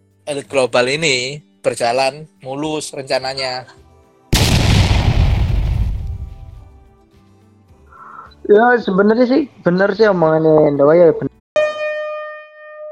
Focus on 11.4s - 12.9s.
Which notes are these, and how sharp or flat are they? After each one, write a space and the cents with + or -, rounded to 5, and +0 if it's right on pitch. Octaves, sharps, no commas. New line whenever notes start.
D#5 -45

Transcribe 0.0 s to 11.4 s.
elit global ini berjalan mulus rencananya. Ya sebenarnya sih bener sih omongannya Endawa ya